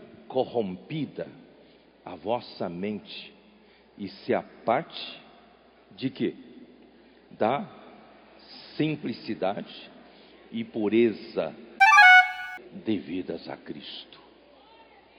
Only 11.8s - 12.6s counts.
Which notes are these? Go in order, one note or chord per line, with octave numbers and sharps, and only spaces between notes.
G5
A5
D6
G#5
F#5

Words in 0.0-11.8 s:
corrompida a vossa mente e se aparte de que? Da simplicidade e pureza